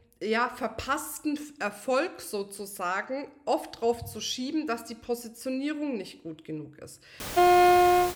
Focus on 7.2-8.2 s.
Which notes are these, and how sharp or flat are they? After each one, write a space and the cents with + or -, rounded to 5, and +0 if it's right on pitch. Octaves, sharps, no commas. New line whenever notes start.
F4 +35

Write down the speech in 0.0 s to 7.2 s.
ja, verpassten Erfolg sozusagen oft drauf zu schieben, dass die Positionierung nicht gut genug ist.